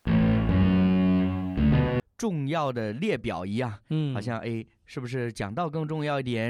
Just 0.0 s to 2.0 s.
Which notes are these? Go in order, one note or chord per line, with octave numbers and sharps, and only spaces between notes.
A1
F#2
D2
B2